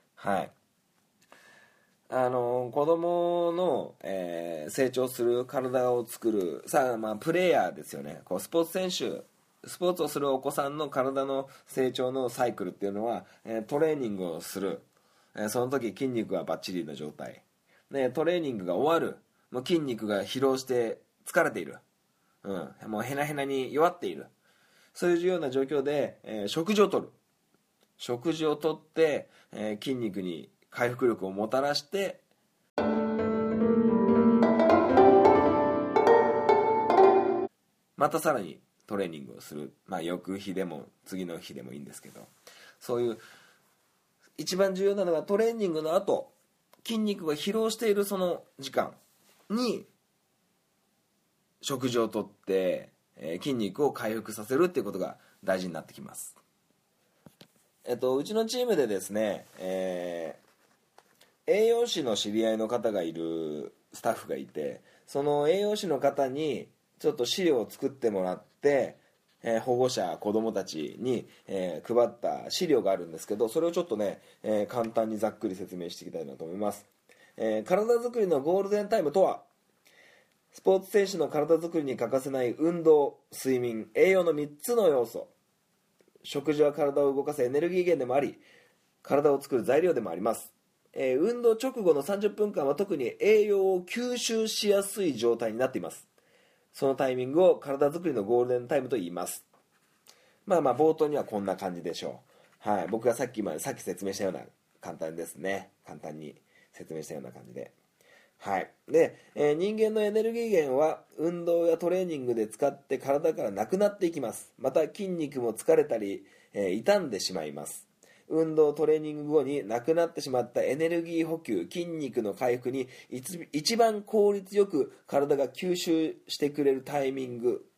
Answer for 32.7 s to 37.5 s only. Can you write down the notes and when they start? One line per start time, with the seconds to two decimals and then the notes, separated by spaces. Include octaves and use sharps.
32.78 A3 D4
33.19 A3
33.51 A3
33.60 A#3
33.88 G3
34.08 A#3
34.15 A3
34.43 E4
34.59 E4
34.69 E4 F4
34.89 C4
34.97 D4 G4
35.24 E4 A4
35.35 D4
35.46 E4
35.96 A4
36.07 A#4
36.49 A4
36.90 F4
36.97 G4
37.03 F4